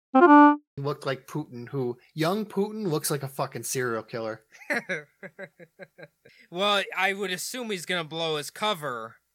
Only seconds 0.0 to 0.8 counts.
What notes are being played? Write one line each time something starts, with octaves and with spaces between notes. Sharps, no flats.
C4
F4
D4